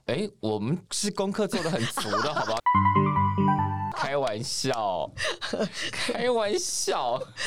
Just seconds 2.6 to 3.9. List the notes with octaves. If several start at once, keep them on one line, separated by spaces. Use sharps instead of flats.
B5
G2 C6
B5
D3 G3 C6
D6
G2 B5
D3 G3
G5
G2 A5